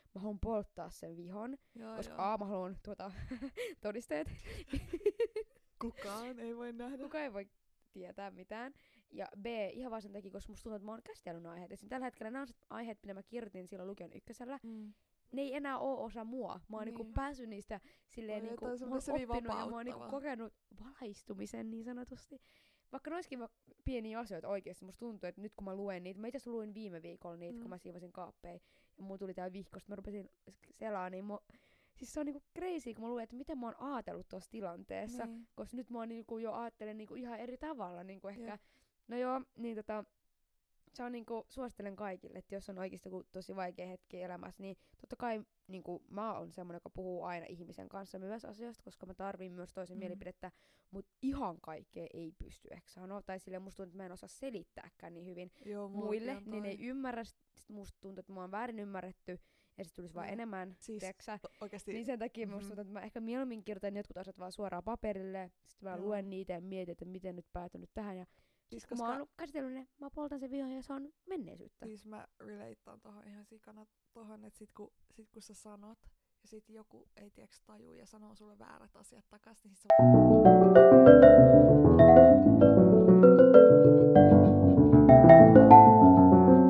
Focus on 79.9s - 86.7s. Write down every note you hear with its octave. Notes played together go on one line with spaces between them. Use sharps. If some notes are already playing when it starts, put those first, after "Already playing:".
Already playing: E5 G5
B2
B1
A3
F#3 D5 F#5
G4
G4 C5 E5
C4
D2 B4 D5
D2 C5 E5
C3
D2
D3
E2
E2 E5
F#5
C4 C5 E5
G2
A1
A1 B4 D5
F#3
A3
F#3
C4 B4
C4 C5
A3 B4 D5
D3
D3
D3
G1 D5 F#5
G1
G1
F#2
D2
D2
C3 E5 G5
E3
E5 G5
A2
A1 C5
A2 F#5 A5
A2
F#2
F#2
F#3
C4